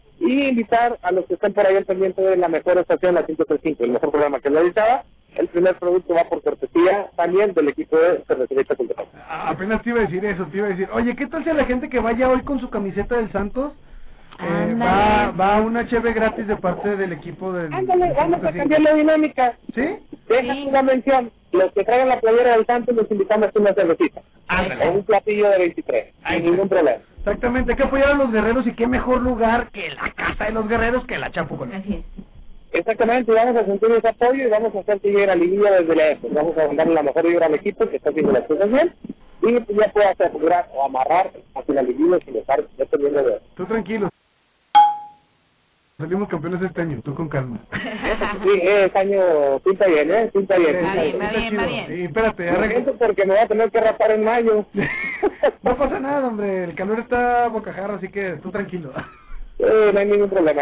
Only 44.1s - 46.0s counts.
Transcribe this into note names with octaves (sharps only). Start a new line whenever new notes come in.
G#5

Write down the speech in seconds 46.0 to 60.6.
salimos campeones este año, tú con calma. Sí, es año, pinta bien, ¿eh? Pinta bien. Sí, pinta sí, bien. está chido. Y espérate, arregla- porque me voy a tener que rapar en mayo. No pasa nada, hombre, el calor está bocajarro, así que tú tranquilo. Sí, no hay ningún problema.